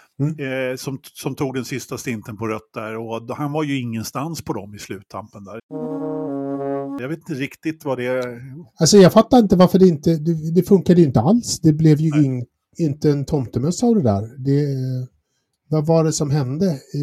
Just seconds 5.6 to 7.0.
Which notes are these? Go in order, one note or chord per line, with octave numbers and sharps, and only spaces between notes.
D#3 C#4
B3
C#4
D#3
C#3
C#3